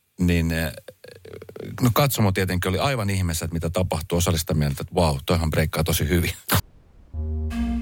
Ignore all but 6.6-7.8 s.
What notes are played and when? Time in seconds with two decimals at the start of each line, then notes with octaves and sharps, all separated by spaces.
7.14 D#2
7.51 B1 A#3